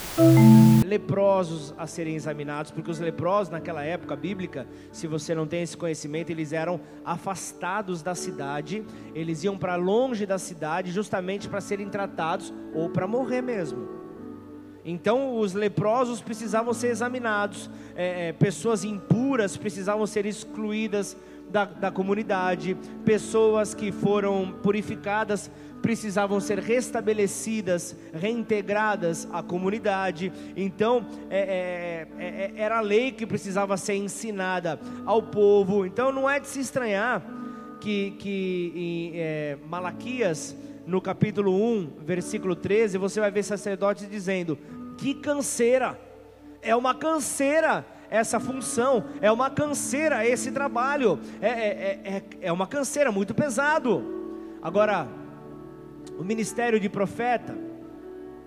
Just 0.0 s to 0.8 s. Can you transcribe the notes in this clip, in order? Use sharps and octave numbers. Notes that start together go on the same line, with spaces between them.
C3 E4 E5
A3
E3